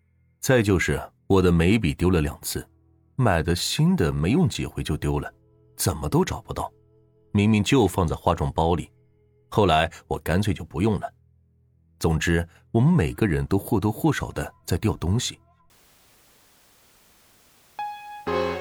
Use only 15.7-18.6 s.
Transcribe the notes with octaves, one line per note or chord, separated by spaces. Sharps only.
G#5
F2 F#4 G#4 C5 C#5 C6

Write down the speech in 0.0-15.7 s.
再就是我的眉笔丢了两次，买的新的没用几回就丢了，怎么都找不到，明明就放在化妆包里。后来我干脆就不用了。总之，我们每个人都或多或少的在掉东西，